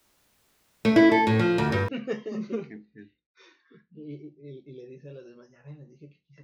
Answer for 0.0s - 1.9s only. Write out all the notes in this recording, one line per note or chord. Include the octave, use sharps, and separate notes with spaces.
A3
E4
A4
A2
F3
D2
G2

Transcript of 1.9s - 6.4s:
Qué pedo. Y, y- y le dice a los demás, ya ven, les dije que aquí se